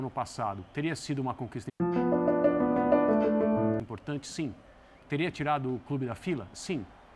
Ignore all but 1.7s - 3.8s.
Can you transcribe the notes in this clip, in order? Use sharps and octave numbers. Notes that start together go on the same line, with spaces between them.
F3
B3
D4
D4
D4
B3
B3
D4
A3
A3
A3
A2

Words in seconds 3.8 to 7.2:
importante? Sim. Teria tirado o clube da fila? Sim.